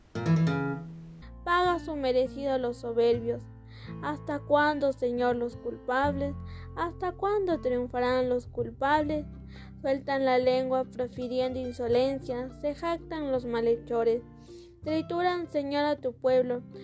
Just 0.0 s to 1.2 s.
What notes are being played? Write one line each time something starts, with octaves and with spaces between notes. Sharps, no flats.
A#2
E3
E3
C#3